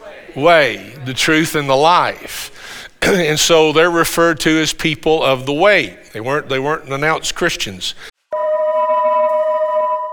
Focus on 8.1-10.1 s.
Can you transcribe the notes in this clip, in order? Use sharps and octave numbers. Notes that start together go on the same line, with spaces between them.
D#5 B5
B5